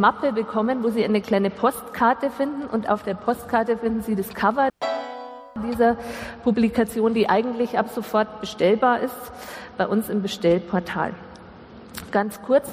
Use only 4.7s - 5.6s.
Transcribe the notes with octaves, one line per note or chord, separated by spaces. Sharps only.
B3 C#4 E5 G5